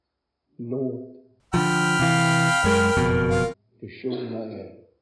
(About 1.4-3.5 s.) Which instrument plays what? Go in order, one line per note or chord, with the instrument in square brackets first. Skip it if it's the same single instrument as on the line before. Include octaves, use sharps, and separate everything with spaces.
[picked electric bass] D3 D#3 F3 [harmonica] G5 B5 F6
[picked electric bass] C3 E3 [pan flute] F5
[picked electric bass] F#2 G#3 [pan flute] A#4
[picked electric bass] F#1 F2 B2
[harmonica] F4